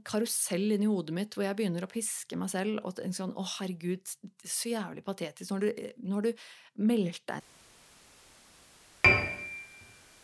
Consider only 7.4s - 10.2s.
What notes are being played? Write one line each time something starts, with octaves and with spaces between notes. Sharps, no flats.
D7